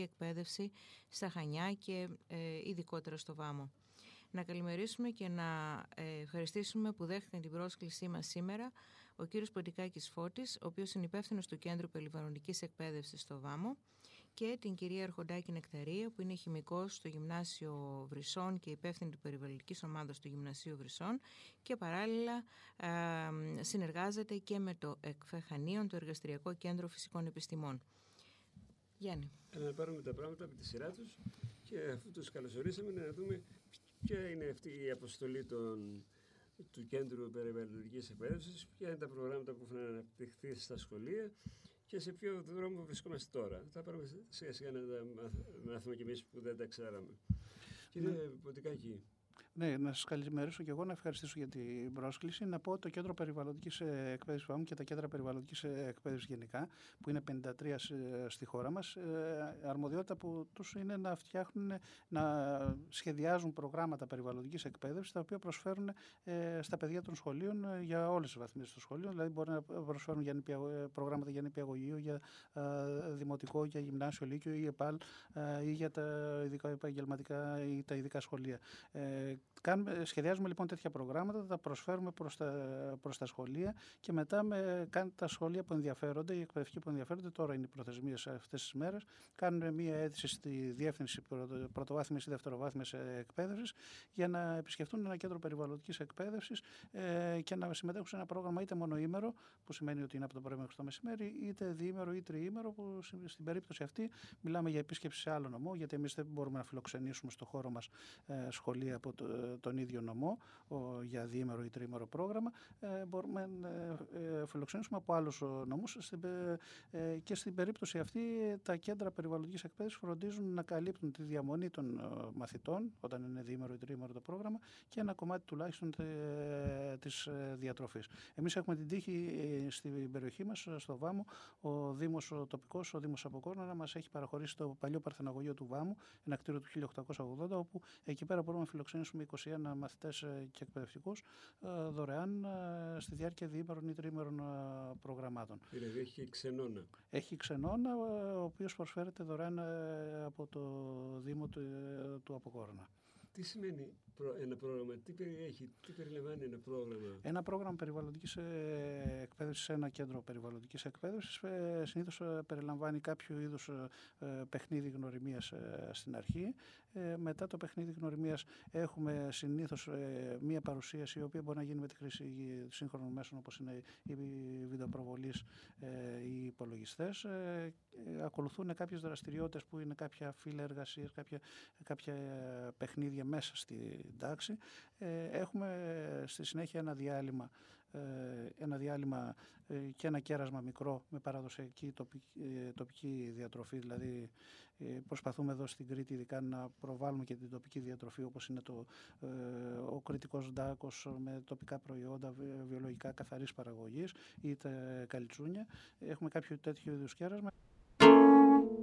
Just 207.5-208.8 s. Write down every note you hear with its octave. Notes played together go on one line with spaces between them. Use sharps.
A3 A#3 C#4 F4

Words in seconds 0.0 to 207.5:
εκπαίδευση στα Χανιά και ε, ειδικότερα στο Βάμο να καλημερίσουμε και να ε, ευχαριστήσουμε που δέχτηκαν την πρόσκλησή μας σήμερα ο κύριος Ποντικάκης Φώτης, ο οποίος είναι υπεύθυνος του Κέντρου Περιβαλλοντικής Εκπαίδευσης στο ΒΑΜΟ και την κυρία Αρχοντάκη Νεκταρία, που είναι χημικός στο Γυμνάσιο Βρυσών και υπεύθυνη του περιβαλλοντικής ομάδας του Γυμνασίου Βρυσών και παράλληλα ε, συνεργάζεται και με το ΕΚΦΕΧΑΝΙΟΝ, το Εργαστηριακό Κέντρο Φυσικών Επιστημών. Γιάννη. Να πάρουμε τα πράγματα από τη σειρά τους και αφού τους καλωσορίσαμε να δούμε Ποια είναι αυτή η αποστολή των, του Κέντρου Περιβαλλοντικής Εκπαίδευσης, ποια είναι τα προγράμματα που έχουν αναπτυχθεί στα σχολεία και σε ποιο δρόμο βρισκόμαστε τώρα. Θα πάρουμε σιγά σιγά να τα μάθουμε κι εμείς που δεν τα ξέραμε. Κύριε ναι. Ποτικάκη, ναι, να σας καλημερίσω και εγώ να ευχαριστήσω για την πρόσκληση. Να πω το Κέντρο Περιβαλλοντικής Εκπαίδευσης ΦΑΜ και τα Κέντρα Περιβαλλοντικής Εκπαίδευσης γενικά, που είναι 53 στη χώρα μας, ε, αρμοδιότητα που τους είναι να φτιάχνουν, να σχεδιάζουν προγράμματα περιβαλλοντικής εκπαίδευσης, τα οποία προσφέρουν ε, στα παιδιά των σχολείων ε, για όλες τις βαθμίδες των σχολείων. Δηλαδή, μπορεί να προσφέρουν για προγράμματα για νηπιαγωγείο, για δημοτικό, για γυμνάσιο, λύκειο ή ΕΠΑΛ ή για τα ειδικά επαγγελματικά ή τα ειδικά σχολεία. Κάνουμε, σχεδιάζουμε λοιπόν τέτοια προγράμματα, τα προσφέρουμε προς τα, προς τα σχολεία και μετά με, τα σχολεία που ενδιαφέρονται, οι εκπαιδευτικοί που ενδιαφέρονται, τώρα είναι οι προθεσμίες αυτές τις μέρες, κάνουν μια αίτηση στη Διεύθυνση Πρωτοβάθμιας ή Δευτεροβάθμιας Εκπαίδευσης για να επισκεφτούν ένα κέντρο περιβαλλοντικής εκπαίδευσης ε, και να συμμετέχουν σε ένα πρόγραμμα είτε μονοήμερο, που σημαίνει ότι είναι από το πρωί μέχρι το μεσημέρι, είτε διήμερο ή τριήμερο, που στην περίπτωση αυτή μιλάμε για επίσκεψη σε άλλο νομό, γιατί εμείς δεν μπορούμε να φιλοξενήσουμε στο χώρο μας ε, σχολεία από το, τον ίδιο νομό ο, για διήμερο ή τρίμερο πρόγραμμα ε, μπορούμε να ε, φιλοξενήσουμε από άλλους νομούς ε, και στην περίπτωση αυτή τα κέντρα περιβαλλοντικής εκπαίδευσης φροντίζουν να καλύπτουν τη διαμονή των μαθητών όταν είναι διήμερο ή τρίμερο το πρόγραμμα και ένα κομμάτι τουλάχιστον της διατροφής. Εμείς έχουμε την τύχη στην περιοχή μας, στο Βάμο, ο Δήμος ο τοπικός, ο Δήμος Αποκόρνα μας έχει παραχωρήσει το παλιό παρθεναγωγείο του Βάμου, ένα κτίριο του 1880, όπου εκεί πέρα μπορούμε να φιλοξενήσουμε 21 μαθητές ε, και εκπαιδευτικούς ε, δωρεάν ε, στη διάρκεια διήμερων ή τρίμερων προγραμμάτων. Δηλαδή έχει ξενώνα. Έχει ξενώνα, ο οποίος προσφέρεται δωρεάν από το Δήμο του, του Αποκόρνα. Τι σημαίνει ένα πρόγραμμα, τι περιέχει, τι περιλαμβάνει ένα πρόγραμμα; Ένα πρόγραμμα περιβαλλοντικής ε, εκπαίδευσης, ένα κέντρο περιβαλλοντικής εκπαίδευσης ε, συνήθως ε, περιλαμβάνει κάποιο είδους παιχνίδι γνωριμίας στην αρχή. Μετά το παιχνίδι γνωριμίας έχουμε συνήθως μία παρουσίαση η οποία μπορεί να γίνει με τη χρήση σύγχρονων μέσων όπως είναι οι βιντεοπροβολής ή οι υπολογιστές. Ακολουθούν κάποιες δραστηριότητες που είναι κάποια φύλλα εργασίας, κάποια, κάποια παιχνίδια μέσα στη, τάξη. Έχουμε στη συνέχεια ένα διάλειμμα ε, ένα διάλειμμα ε, και ένα κέρασμα μικρό με παραδοσιακή τοπική, ε, τοπική διατροφή. Δηλαδή προσπαθούμε εδώ στην Κρήτη ειδικά να προβάλλουμε και την τοπική διατροφή όπως είναι το, ο κριτικός ντάκος με τοπικά προϊόντα βιολογικά καθαρής παραγωγής ή τα καλιτσούνια. Έχουμε κάποιο τέτοιο είδους κέρασμα,